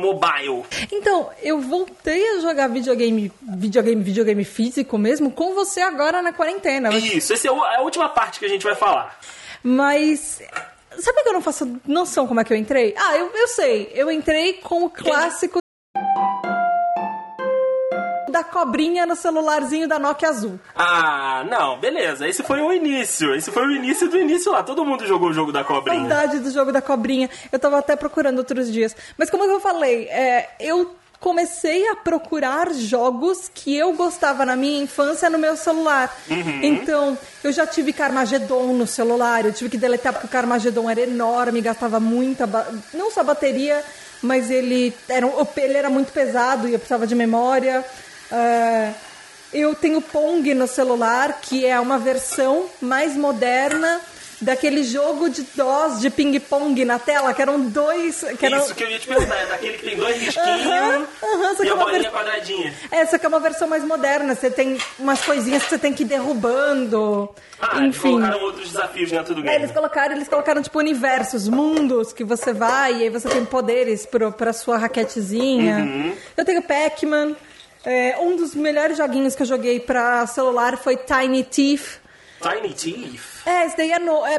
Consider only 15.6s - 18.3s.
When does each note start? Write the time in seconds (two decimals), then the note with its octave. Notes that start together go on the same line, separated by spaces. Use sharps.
15.95 G5
16.16 B5
16.44 F5
16.96 A5
17.39 C5
17.91 F5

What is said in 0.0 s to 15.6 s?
mobile? Então, eu voltei a jogar videogame, videogame, videogame físico mesmo com você agora na quarentena. Isso, essa é, é a última parte que a gente vai falar. Mas Sabe que eu não faço noção como é que eu entrei? Ah, eu, eu sei. Eu entrei com o clássico